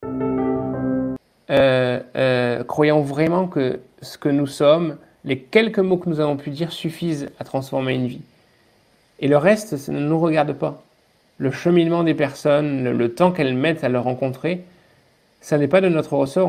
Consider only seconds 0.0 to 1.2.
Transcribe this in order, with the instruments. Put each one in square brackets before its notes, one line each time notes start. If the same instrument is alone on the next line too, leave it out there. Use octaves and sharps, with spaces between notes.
[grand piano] C2 A4
C3 A4
C2 G4
C2
C2 C4
C3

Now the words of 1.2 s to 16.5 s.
euh, croyons vraiment que ce que nous sommes, les quelques mots que nous avons pu dire suffisent à transformer une vie. Et le reste, ça ne nous regarde pas. Le cheminement des personnes, le, temps qu'elles mettent à le rencontrer, ça n'est pas de notre ressort.